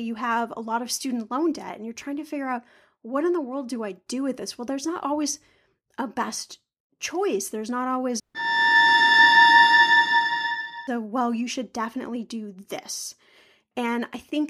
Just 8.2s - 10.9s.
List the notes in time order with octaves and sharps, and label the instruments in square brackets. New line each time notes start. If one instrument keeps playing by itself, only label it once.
[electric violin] A#5 A6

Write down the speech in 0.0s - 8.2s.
you have a lot of student loan debt and you're trying to figure out what in the world do I do with this? Well, there's not always a best choice. There's not always